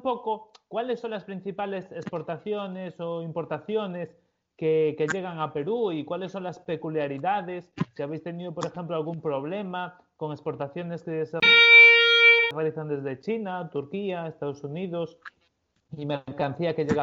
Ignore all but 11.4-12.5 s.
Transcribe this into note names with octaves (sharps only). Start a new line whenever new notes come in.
A#4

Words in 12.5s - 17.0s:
realizan desde China, Turquía, Estados Unidos y mercancía que llega